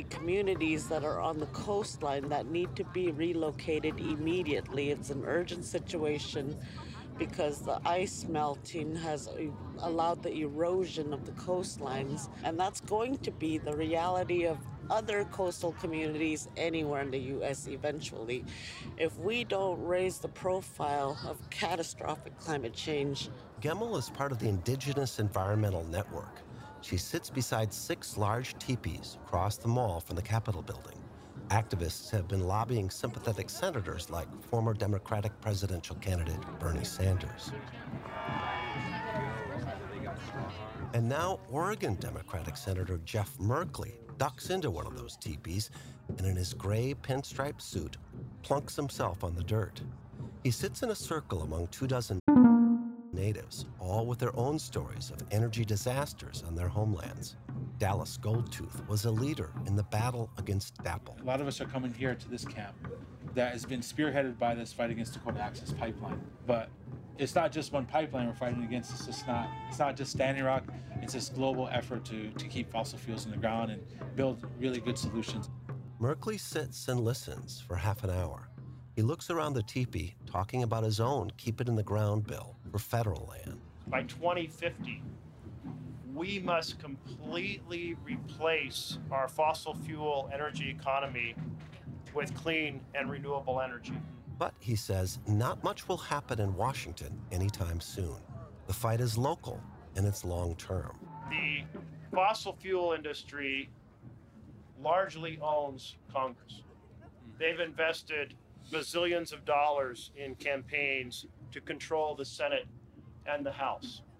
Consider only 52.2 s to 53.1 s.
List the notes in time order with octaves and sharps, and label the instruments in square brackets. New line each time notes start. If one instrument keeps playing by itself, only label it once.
[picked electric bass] D4
B3
A#3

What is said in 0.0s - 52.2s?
communities that are on the coastline that need to be relocated immediately. It's an urgent situation because the ice melting has allowed the erosion of the coastlines. And that's going to be the reality of other coastal communities anywhere in the U.S. eventually. If we don't raise the profile of catastrophic climate change. Gemmill is part of the Indigenous Environmental Network. She sits beside six large teepees across the mall from the Capitol building. Activists have been lobbying sympathetic senators like former Democratic presidential candidate Bernie Sanders. And now, Oregon Democratic Senator Jeff Merkley ducks into one of those teepees and, in his gray pinstripe suit, plunks himself on the dirt. He sits in a circle among two dozen